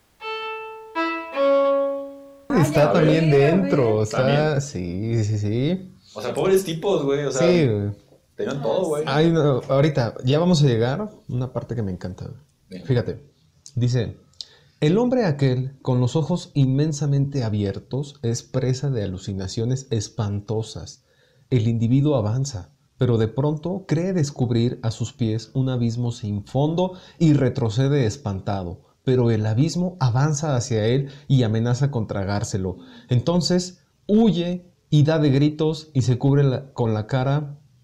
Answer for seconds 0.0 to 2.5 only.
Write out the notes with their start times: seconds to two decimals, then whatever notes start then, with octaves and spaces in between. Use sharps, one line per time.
0.21 A4
0.96 E4
1.33 C#4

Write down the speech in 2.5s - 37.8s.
Ay, está también ver, dentro. También. Sí, sí, sí. o sea, pobres tipos, güey, o sea, sí, güey. tenían todo, güey. Ay, no, ahorita, ya vamos a llegar a una parte que me encanta. Bien. Fíjate, dice, el hombre aquel con los ojos inmensamente abiertos es presa de alucinaciones espantosas. El individuo avanza, pero de pronto cree descubrir a sus pies un abismo sin fondo y retrocede espantado. Pero el abismo avanza hacia él y amenaza con tragárselo. Entonces huye y da de gritos y se cubre con la cara